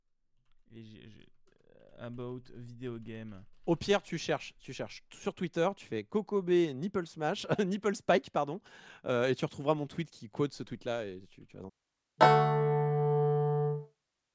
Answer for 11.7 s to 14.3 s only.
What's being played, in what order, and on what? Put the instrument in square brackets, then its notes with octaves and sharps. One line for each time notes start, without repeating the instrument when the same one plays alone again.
[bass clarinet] D3 [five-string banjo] A3 F#4